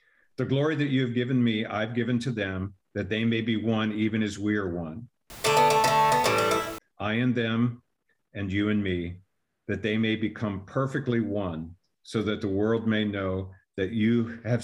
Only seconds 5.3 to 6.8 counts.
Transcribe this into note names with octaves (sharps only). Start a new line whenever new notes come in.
D3 A3 D4
B3
A3
D3 A3 B3
B3
A2 E3 G3 C#4
D4
E4